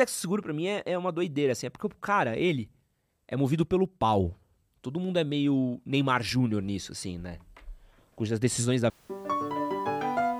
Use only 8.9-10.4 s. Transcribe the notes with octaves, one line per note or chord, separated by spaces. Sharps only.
G3
D4 C#6
D3
D4 B5
G3 B5
D3 G#5
B3 G5
B3 F5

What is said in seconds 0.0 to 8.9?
sexo seguro pra mim é, é uma doideira, assim. É porque o cara, ele é movido pelo pau. Todo mundo é meio Neymar Júnior nisso, assim, né? Cujas decisões da